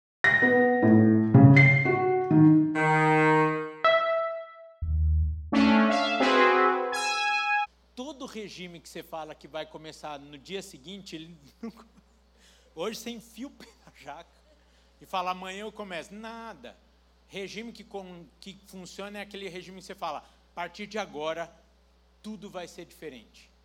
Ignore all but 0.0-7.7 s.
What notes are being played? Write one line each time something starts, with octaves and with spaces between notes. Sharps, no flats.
A#6
B3
A2
C#3
C7
F#4
D#3
D#3
E5
D#2
A3 C#4 D4
E5 F5
C4 F#4 G#4 B4
G#5 E6